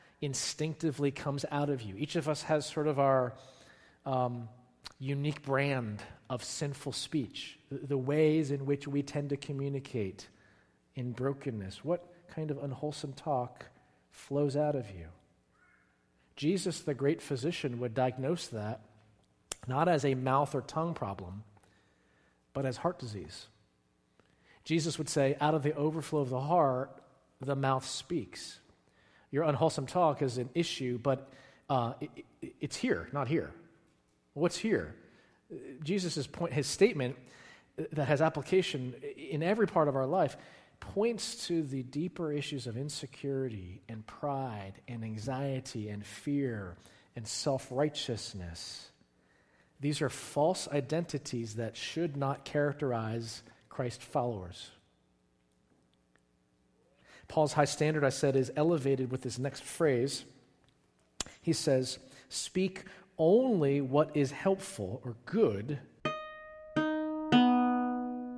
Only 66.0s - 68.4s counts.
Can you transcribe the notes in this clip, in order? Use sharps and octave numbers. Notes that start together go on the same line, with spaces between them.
D#5
D#4
B3